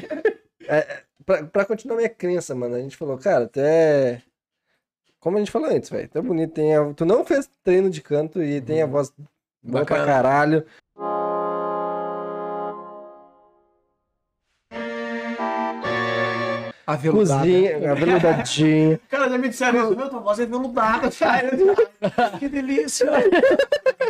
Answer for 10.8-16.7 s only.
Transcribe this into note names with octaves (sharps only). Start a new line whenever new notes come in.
F3 G#3 C#4 F4 G#4
A#3 D5
E4 G4 A5
A#2 F#4 C#5 D5 C#6 A6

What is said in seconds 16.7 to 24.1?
Aveludada. cozinha, aveludadinha. Cara, já me disseram isso. Meu, tua voz é veludada, cara. que delícia.